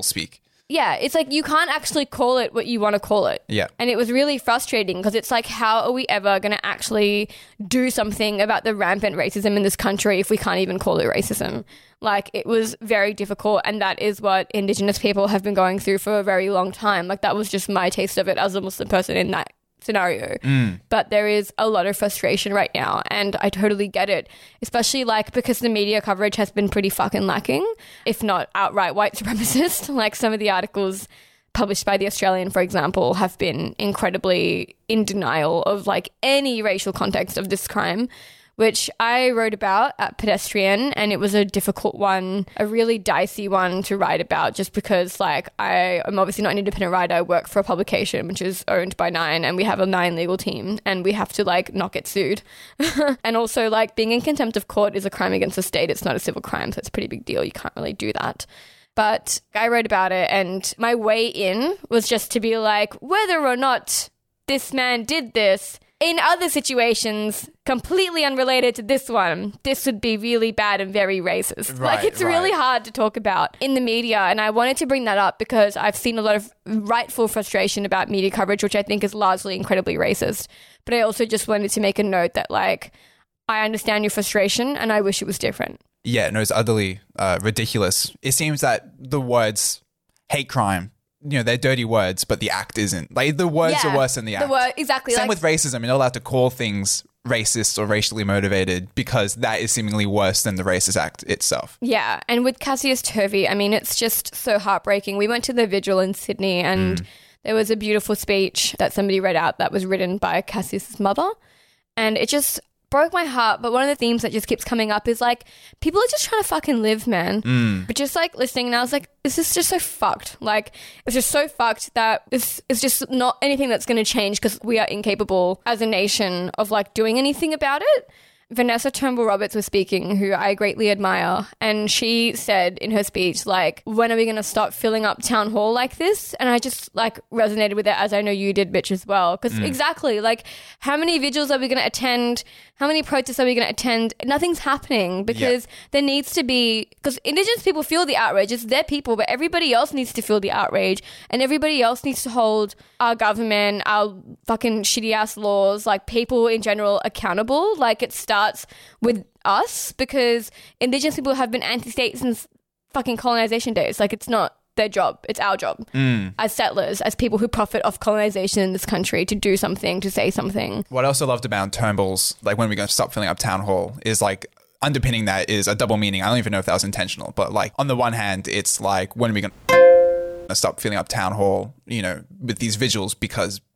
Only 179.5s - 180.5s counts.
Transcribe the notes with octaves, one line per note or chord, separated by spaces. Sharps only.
F4 C5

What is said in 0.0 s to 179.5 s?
speak. Yeah, it's like you can't actually call it what you want to call it. Yeah. And it was really frustrating because it's like, how are we ever going to actually do something about the rampant racism in this country if we can't even call it racism? Like, it was very difficult. And that is what Indigenous people have been going through for a very long time. Like, that was just my taste of it as a Muslim person in that scenario. Mm. But there is a lot of frustration right now. And I totally get it, especially like because the media coverage has been pretty fucking lacking, if not outright white supremacist. like some of the articles published by the Australian, for example, have been incredibly in denial of like any racial context of this crime. Which I wrote about at Pedestrian, and it was a difficult one, a really dicey one to write about, just because, like, I am obviously not an independent writer. I work for a publication which is owned by Nine, and we have a Nine legal team, and we have to, like, not get sued. and also, like, being in contempt of court is a crime against the state. It's not a civil crime, so it's a pretty big deal. You can't really do that. But I wrote about it, and my way in was just to be like, whether or not this man did this in other situations completely unrelated to this one, this would be really bad and very racist. like Right, it's really hard to talk about in the media, and I wanted to bring that up because I've seen a lot of rightful frustration about media coverage, which I think is largely incredibly racist. But I also just wanted to make a note that like I understand your frustration, and I wish it was different. Yeah, no, it's utterly uh, ridiculous. It seems that the words hate crime, you know, they're dirty words, but the act isn't. Like the words Yeah, are worse than the act. The word exactly. Same like, with racism. You're not allowed to call things racist or racially motivated because that is seemingly worse than the racist act itself. Yeah, and with Cassius Turvey, I mean, it's just so heartbreaking. We went to the vigil in Sydney, and mm. there was a beautiful speech that somebody read out that was written by Cassius's mother, and it just broke my heart. But one of the themes that just keeps coming up is like people are just trying to fucking live, man. Mm. But just like listening, and I was like, this is just so fucked. Like it's just so fucked that this is just not anything that's going to change because we are incapable as a nation of like doing anything about it. Vanessa Turnbull Roberts was speaking, who I greatly admire, and she said in her speech, like, when are we going to stop filling up town hall like this? And I just like resonated with it as I know you did, Mitch, as well. Because mm. exactly, like, how many vigils are we going to attend? How many protests are we going to attend? Nothing's happening because there needs to be, because Indigenous people feel the outrage. It's their people, but everybody else needs to feel the outrage, and everybody else needs to hold our government, our fucking shitty ass laws, like people in general accountable. Like it starts with us because Indigenous people have been anti-state since fucking colonization days. Like it's not their job; it's our job mm. as settlers, as people who profit off colonization in this country, to do something, to say something. What I also loved about Turnbull's, like when we're going to stop filling up town hall, is like underpinning that is a double meaning. I don't even know if that was intentional, but like on the one hand, it's like when are we going